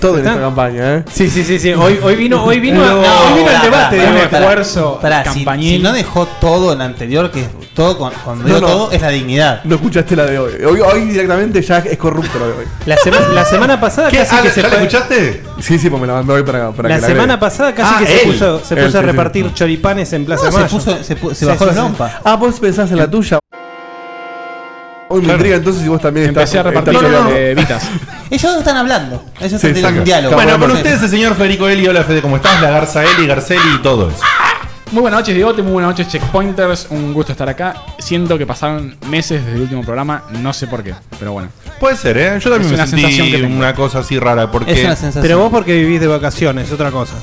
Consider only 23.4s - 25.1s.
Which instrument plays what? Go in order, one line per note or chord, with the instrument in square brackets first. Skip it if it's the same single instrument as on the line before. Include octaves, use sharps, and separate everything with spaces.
[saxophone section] F#2 E3 C4 F4 A#4 F5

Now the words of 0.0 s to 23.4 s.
todo en Está- esta campaña, ¿eh? Sí, sí, sí, sí. Hoy, hoy vino, hoy vino, No, hoy vino el debate. pará, un esfuerzo pará, si, campañil. si no dejó todo en la anterior, que todo con- cuando No, digo no. todo es la dignidad. No escuchaste la de hoy. Hoy, hoy directamente ya es corrupto lo de hoy. La, sema- la semana pasada ¿Qué? casi Ah, que se ¿ya la fue. escuchaste? Sí, sí, pues me la mandó hoy para, para La que la semana pasada casi Ah, que se puso, se Él, puso a sí, sí. repartir choripanes en Plaza No, de se, Mayo. puso, se, pu- se bajó sí. lompas. Ah, vos pensás en la tuya.